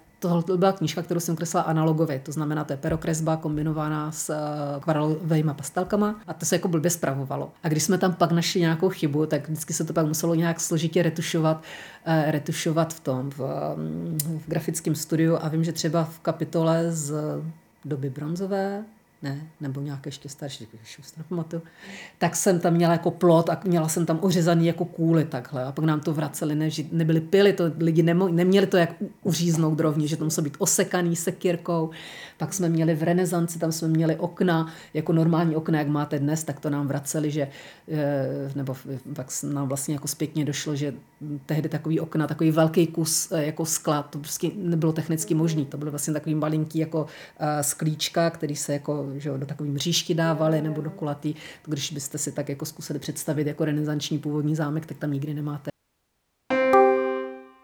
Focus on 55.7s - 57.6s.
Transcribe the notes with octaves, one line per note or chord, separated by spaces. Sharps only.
C4
G4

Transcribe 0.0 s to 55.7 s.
Tohle byla knížka, kterou jsem kreslila analogově, to znamená, to je perokresba kombinovaná s uh, akvarelovými pastelkama a to se jako blbě spravovalo. A když jsme tam pak našli nějakou chybu, tak vždycky se to pak muselo nějak složitě retušovat, uh, retušovat v tom, v, um, v grafickém studiu a vím, že třeba v kapitole z doby bronzové, ne, nebo nějaké ještě starší, když tak jsem tam měla jako plot a měla jsem tam ořezaný jako kůly takhle a pak nám to vraceli, ne, nebyly pily, to lidi nemo, neměli to jak uříznout rovně, že to muselo být osekaný sekírkou, pak jsme měli v renesanci, tam jsme měli okna, jako normální okna, jak máte dnes, tak to nám vraceli, že, eh, nebo pak nám vlastně jako zpětně došlo, že tehdy takový okna, takový velký kus eh, jako skla, to prostě nebylo technicky možný, to bylo vlastně takový malinký jako eh, sklíčka, který se jako že do takový mřížky dávali nebo do kulatý. Když byste si tak jako zkusili představit jako renesanční původní zámek, tak tam nikdy nemáte